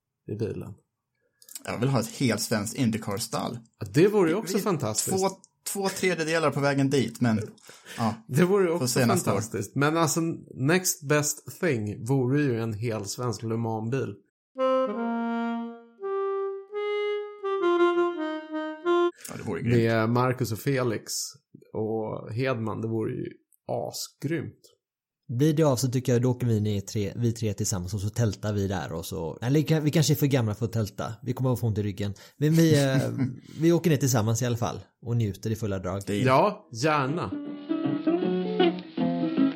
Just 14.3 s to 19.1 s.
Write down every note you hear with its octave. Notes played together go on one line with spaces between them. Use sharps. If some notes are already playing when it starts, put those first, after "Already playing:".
C4
G#3
A#3
G4
G#4
G4
F4
F4
F4
D#4
D#4
F4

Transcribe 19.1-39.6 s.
ja det vore grymt. Med Marcus och Felix och Hedman. Det vore ju asgrymt. Blir det av så tycker jag då åker vi ner tre, vi tre tillsammans och så tältar vi där och så, eller vi kan- vi kanske är för gamla för att tälta. Vi kommer att få ont i ryggen. Men vi, eh, vi åker ner tillsammans i alla fall och njuter i fulla drag. Ja, gärna.